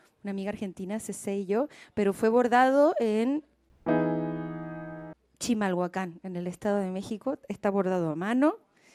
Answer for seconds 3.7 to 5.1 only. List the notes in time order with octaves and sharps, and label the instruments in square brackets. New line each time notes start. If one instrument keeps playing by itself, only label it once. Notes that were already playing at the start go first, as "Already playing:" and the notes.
[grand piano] E3 B3 D#4 G#4